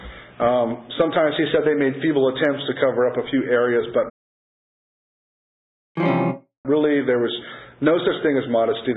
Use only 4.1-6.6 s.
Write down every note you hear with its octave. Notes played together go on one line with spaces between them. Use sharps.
C3 E3 F3 G3 C#4